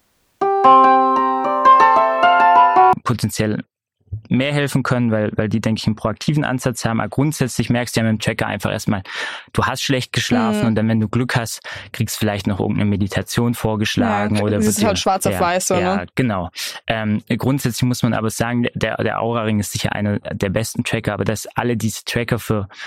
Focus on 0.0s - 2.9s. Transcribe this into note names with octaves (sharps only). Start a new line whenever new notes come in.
G4
C4
G5
A#5
D5
C5
A4
E5
F5
A5
B4
F#4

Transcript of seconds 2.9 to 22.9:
potenziell mehr helfen können, weil, weil die, denke ich, einen proaktiven Ansatz haben. Aber grundsätzlich merkst du ja mit dem Tracker einfach erstmal, du hast schlecht geschlafen mhm. und dann, wenn du Glück hast, kriegst vielleicht noch irgendeine Meditation vorgeschlagen. Ja, oder das ist halt schwarz auf ja, weiß, so, ja, ne? genau. Ähm, grundsätzlich muss man aber sagen, der, der Aura-Ring ist sicher einer der besten Tracker, aber dass alle diese Tracker für,